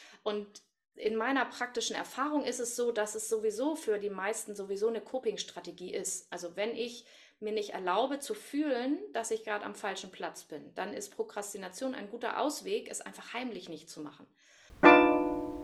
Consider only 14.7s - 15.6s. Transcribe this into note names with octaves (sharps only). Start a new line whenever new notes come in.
D4 D#4 F4 B4 A5 D6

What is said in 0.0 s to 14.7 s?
Und in meiner praktischen Erfahrung ist es so, dass es sowieso für die meisten sowieso eine Coping-Strategie ist. Also wenn ich mir nicht erlaube zu fühlen, dass ich gerade am falschen Platz bin, dann ist Prokrastination ein guter Ausweg, es einfach heimlich nicht zu machen.